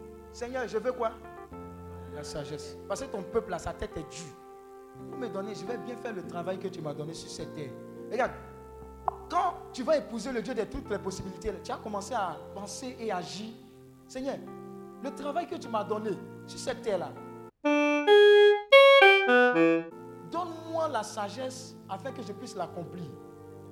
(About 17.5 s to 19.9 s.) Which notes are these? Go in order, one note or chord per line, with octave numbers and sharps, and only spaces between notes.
D4
G#4
C#5
G4
B3
E3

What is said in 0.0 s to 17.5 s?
Seigneur, je veux quoi? La sagesse. Parce que ton peuple, là, sa tête est dure. Vous me donnez, je vais bien faire le travail que tu m'as donné sur cette terre. Regarde, quand tu vas épouser le Dieu de toutes les possibilités, tu as commencé à penser et agir. Seigneur, le travail que tu m'as donné sur cette terre-là,